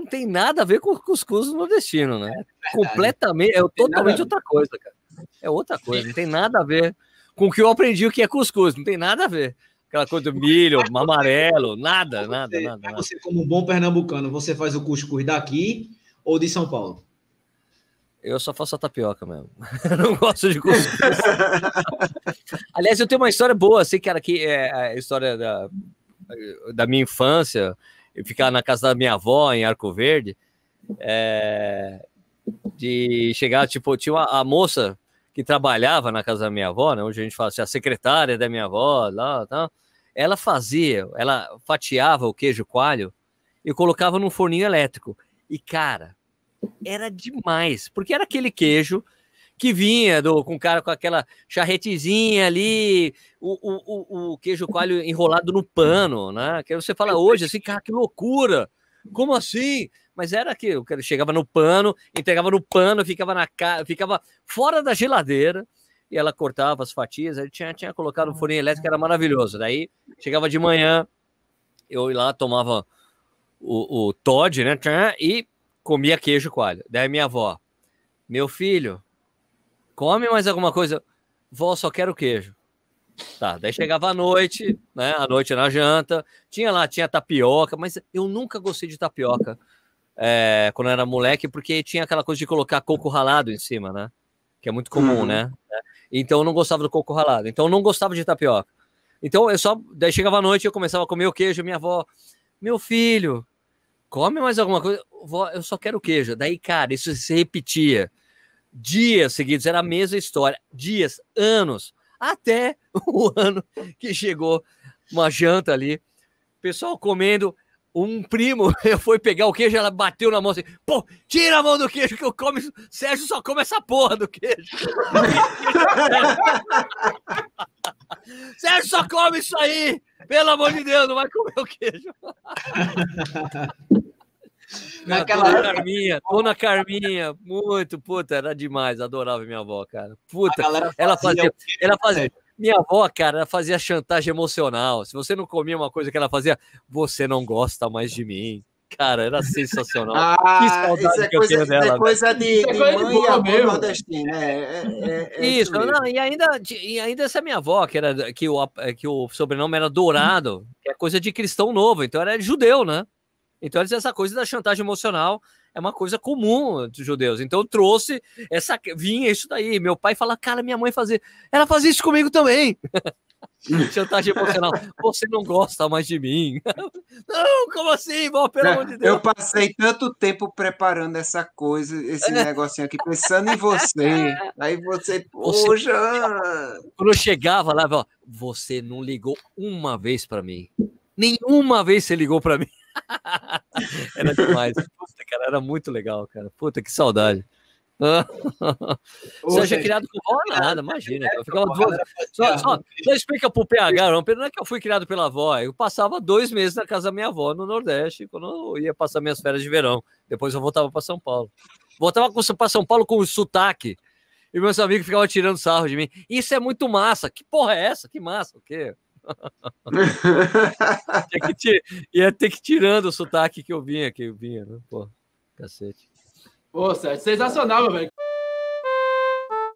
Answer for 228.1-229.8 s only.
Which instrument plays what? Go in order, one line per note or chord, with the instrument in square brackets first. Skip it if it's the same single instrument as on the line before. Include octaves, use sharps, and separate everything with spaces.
[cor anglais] D5
C5
A4